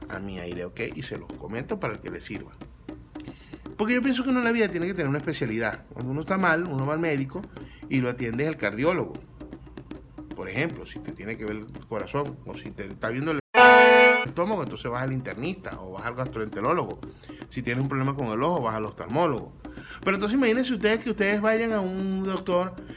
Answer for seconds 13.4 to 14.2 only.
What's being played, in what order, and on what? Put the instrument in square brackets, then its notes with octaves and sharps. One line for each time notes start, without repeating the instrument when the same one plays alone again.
[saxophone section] A3 B3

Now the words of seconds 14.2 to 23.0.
estómago, entonces vas al internista o vas al gastroenterólogo. Si tienes un problema con el ojo, vas al oftalmólogo. Pero entonces imagínense ustedes que ustedes vayan a un doctor